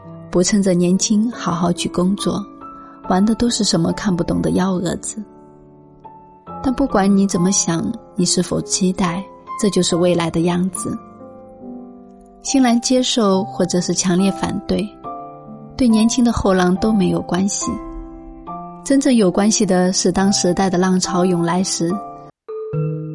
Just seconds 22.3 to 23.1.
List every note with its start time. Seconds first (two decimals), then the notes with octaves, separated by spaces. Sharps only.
22.48 A4
22.73 D#3 B4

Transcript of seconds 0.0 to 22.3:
不趁着年轻好好去工作，玩的都是什么看不懂的幺蛾子。但不管你怎么想，你是否期待，这就是未来的样子。欣然接受，或者是强烈反对，对年轻的后浪都没有关系。真正有关系的是，当时代的浪潮涌来时，